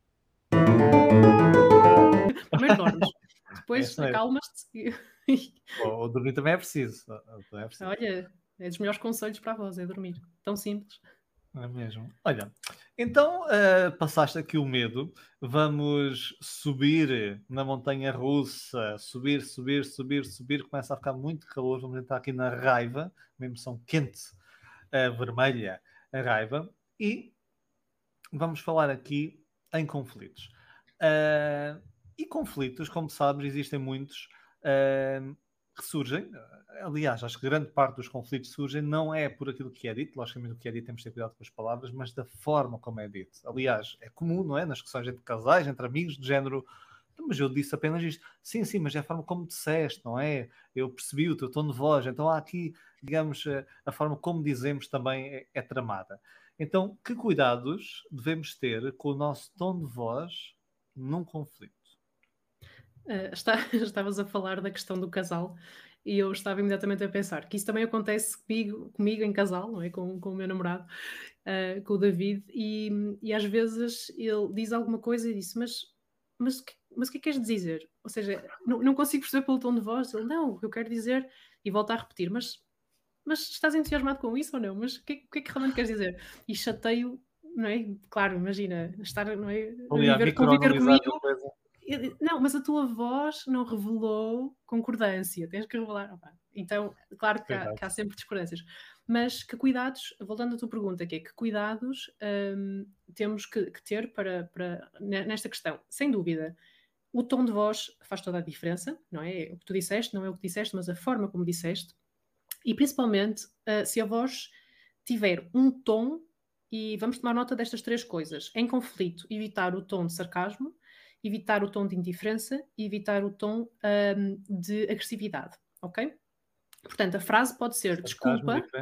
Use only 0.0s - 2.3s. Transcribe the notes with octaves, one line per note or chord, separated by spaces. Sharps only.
E3
A#2
D3
D4
A2
G#4
E3
B4
A4
F3
D#4
G3